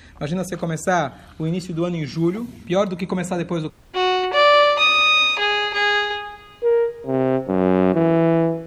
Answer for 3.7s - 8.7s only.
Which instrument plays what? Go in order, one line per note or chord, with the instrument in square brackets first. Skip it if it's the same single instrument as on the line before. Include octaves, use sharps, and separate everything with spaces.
[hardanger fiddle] F#4
D5
D#6
G#4
G#4
[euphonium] A#4
C3
F#2
E3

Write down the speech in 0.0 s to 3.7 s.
Imagina você começar o início do ano em julho, pior do que começar depois do